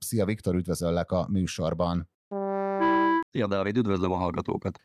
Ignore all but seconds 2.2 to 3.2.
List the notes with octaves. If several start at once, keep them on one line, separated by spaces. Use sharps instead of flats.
G3
E4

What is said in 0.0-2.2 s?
Szia Viktor, üdvözöllek a műsorban.